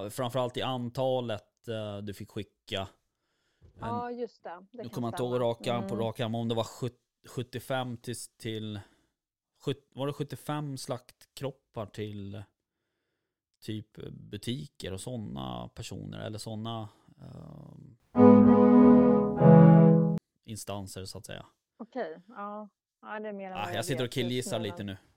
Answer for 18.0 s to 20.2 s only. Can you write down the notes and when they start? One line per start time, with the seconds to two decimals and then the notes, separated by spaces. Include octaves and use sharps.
18.15 G#2 G#3 B3
18.46 G#3 B3
18.77 E2 C#3
19.38 F#2 C#3 E3 G#3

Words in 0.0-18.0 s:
Ja, framförallt i antalet uh, du fick skicka. Ja, just det. det nu kommer jag inte ihåg raka, mm. på raka om det var 75 till, till var det 75 slaktkroppar till typ butiker och sådana personer eller sådana uh,